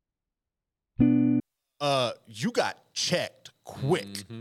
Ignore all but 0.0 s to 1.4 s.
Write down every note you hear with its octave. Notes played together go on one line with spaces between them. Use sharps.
B2 B3 D4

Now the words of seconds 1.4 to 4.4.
uh you got checked quick